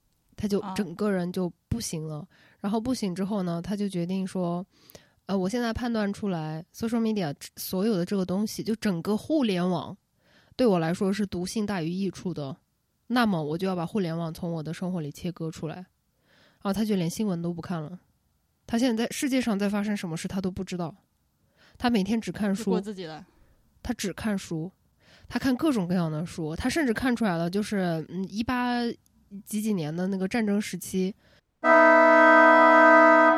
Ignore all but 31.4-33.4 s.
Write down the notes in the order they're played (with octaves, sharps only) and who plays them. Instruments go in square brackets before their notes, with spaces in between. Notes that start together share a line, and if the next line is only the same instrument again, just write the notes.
[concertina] B3 D#4 E5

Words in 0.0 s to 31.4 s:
他就啊整个人就不行了。然后不行之后呢，他就决定说，呃，我现在判断出来，social media 所有的这个东西，就整个互联网 对我来说是毒性大于益处的，那么我就要把互联网从我的生活里切割出来。然后他就连新闻都不看了，他现在在世界上在发生什么事他都不知道。他每天只看书过，自己的。他只看书，他看各种各样的书，他甚至看出来了，就是嗯一八几几年的那个战争时期